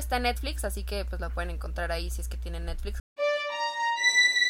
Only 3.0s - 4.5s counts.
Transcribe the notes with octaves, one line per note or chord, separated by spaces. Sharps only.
D5
A#5
B6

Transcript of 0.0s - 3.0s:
Está en Netflix, así que pues la pueden encontrar ahí si es que tienen Netflix,